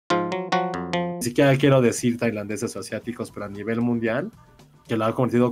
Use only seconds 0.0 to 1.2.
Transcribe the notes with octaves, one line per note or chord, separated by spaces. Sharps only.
G#2 F3 F4
F#3
F3 F#3 F#4
F2
F3